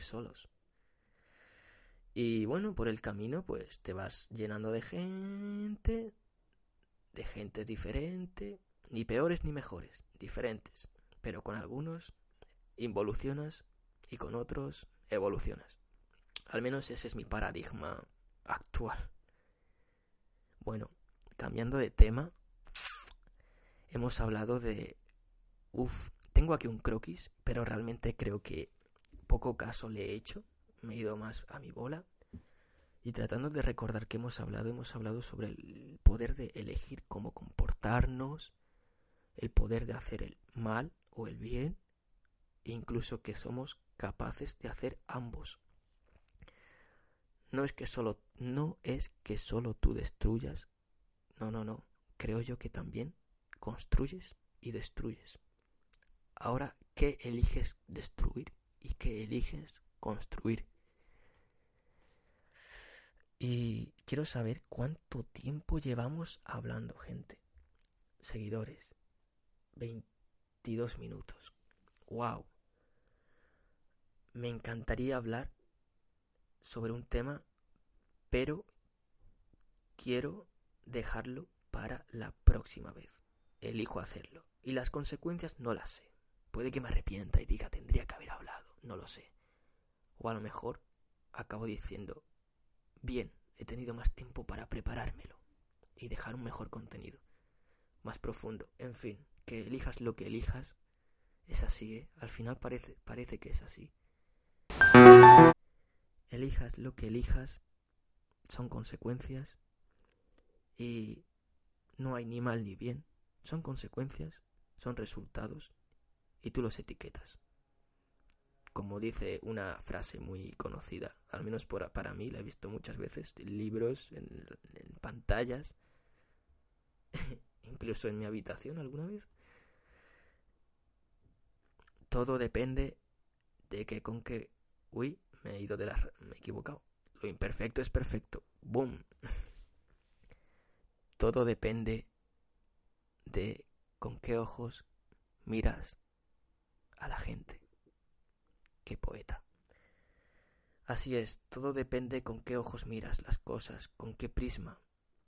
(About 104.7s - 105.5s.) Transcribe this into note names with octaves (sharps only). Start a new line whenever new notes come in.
G6
B2
F#4
A5
E3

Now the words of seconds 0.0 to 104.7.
solos. Y bueno, por el camino pues te vas llenando de gente, de gente diferente, ni peores ni mejores, diferentes, pero con algunos involucionas y con otros evolucionas. Al menos ese es mi paradigma actual. Bueno, cambiando de tema, hemos hablado de... Uf, tengo aquí un croquis, pero realmente creo que poco caso le he hecho. Me he ido más a mi bola. Y tratando de recordar que hemos hablado, hemos hablado sobre el poder de elegir cómo comportarnos, el poder de hacer el mal o el bien, e incluso que somos capaces de hacer ambos. No es que solo no es que solo tú destruyas. No, no, no. Creo yo que también construyes y destruyes. Ahora, ¿qué eliges destruir y qué eliges construir? Y quiero saber cuánto tiempo llevamos hablando, gente. Seguidores. 22 minutos. ¡Wow! Me encantaría hablar sobre un tema, pero quiero dejarlo para la próxima vez. Elijo hacerlo. Y las consecuencias no las sé. Puede que me arrepienta y diga tendría que haber hablado. No lo sé. O a lo mejor acabo diciendo Bien, he tenido más tiempo para preparármelo y dejar un mejor contenido, más profundo. En fin, que elijas lo que elijas, es así, ¿eh? Al final parece, parece que es así.